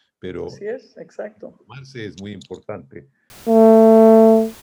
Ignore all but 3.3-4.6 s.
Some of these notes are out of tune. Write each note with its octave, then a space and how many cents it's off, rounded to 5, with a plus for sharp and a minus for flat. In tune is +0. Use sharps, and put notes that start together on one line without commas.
A3 +20